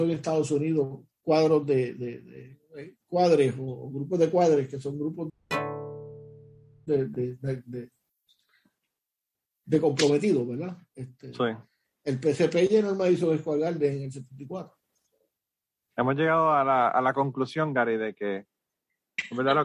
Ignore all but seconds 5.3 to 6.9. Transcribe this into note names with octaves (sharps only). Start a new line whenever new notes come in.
A2 D3 A3 B4